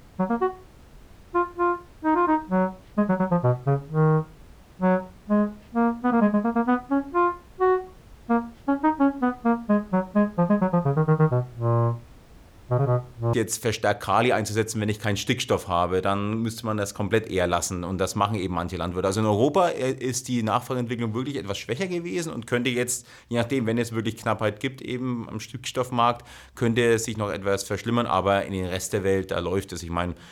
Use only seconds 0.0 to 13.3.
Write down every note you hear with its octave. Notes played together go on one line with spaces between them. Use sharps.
F#3
A#3
F#4
F4
F4
D#4
F4
D#4
F#3
G#3
F#3
F#3
F3
B2
C#3
D#3
F#3
G#3
A#3
B3
A#3
G#3
G#3
A#3
A#3
B3
C#4
F4
F#4
A#3
C#4
D#4
C#4
B3
A#3
G#3
F#3
G#3
F3
G#3
F#3
F3
C#3
D#3
D#3
D#3
B2
A#2
B2
C#3
B2
A#2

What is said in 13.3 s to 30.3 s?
jetzt verstärkt Kali einzusetzen, wenn ich keinen Stickstoff habe. Dann müsste man das komplett eher lassen. Und das machen eben manche Landwirte. Also in Europa äh, ist die Nachfrageentwicklung wirklich etwas schwächer gewesen und könnte jetzt, je nachdem, wenn es wirklich Knappheit gibt, eben am Stickstoffmarkt, könnte es sich noch etwas verschlimmern. Aber in den Rest der Welt, da läuft es. Ich meine,